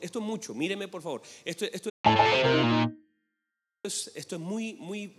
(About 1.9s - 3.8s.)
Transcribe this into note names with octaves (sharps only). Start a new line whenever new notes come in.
A2 A4
A2 A4
A#2
C3 C5
C3 A#4
D#4
F4
A#2
D#4